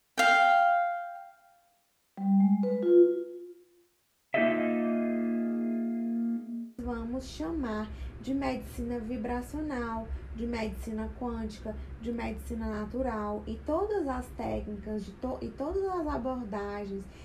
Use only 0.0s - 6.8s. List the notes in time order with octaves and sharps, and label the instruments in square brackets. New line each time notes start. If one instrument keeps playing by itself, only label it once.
[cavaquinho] F5 G5
[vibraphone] G3
G#3
B4
F4
[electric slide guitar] A#3 D#4 F4 G#4 D#5 E5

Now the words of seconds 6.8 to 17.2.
vamos chamar de medicina vibracional, de medicina quântica, de medicina natural e todas as técnicas de to e todas as abordagens